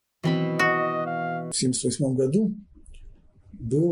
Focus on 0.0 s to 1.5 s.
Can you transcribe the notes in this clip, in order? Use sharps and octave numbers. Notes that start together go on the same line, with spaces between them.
B2 E3 C4 B5
F#4 D#5
F5